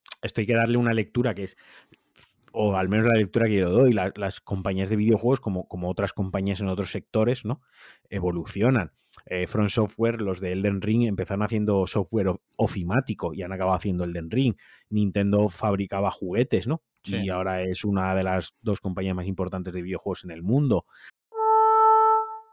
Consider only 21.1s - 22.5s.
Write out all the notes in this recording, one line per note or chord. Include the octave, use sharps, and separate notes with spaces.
A4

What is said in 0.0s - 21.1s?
esto hay que darle una lectura que es, o al menos la lectura que yo doy, la- las compañías de videojuegos, como, como otras compañías en otros sectores, ¿no? Evolucionan. Eh, From Software, los de Elden Ring, empezaron haciendo software of- ofimático y han acabado haciendo Elden Ring. Nintendo fabricaba juguetes, ¿no? Y ahora es una de las dos compañías más importantes de videojuegos en el mundo.